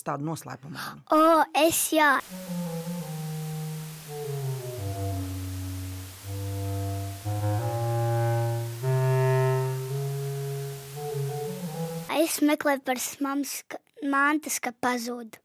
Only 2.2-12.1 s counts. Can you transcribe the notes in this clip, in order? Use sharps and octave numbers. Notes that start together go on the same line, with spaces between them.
F#3
F3
E3
F3
D#3
D3
C#3
C3
B2
G2
G2
F#2
G2
G#2
G#2
A#2
C3
C#3
D3
C#3
D3
F#3
F3
D#3
E3
E3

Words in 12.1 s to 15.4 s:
es meklēju par mammas mantas, ka pazūd.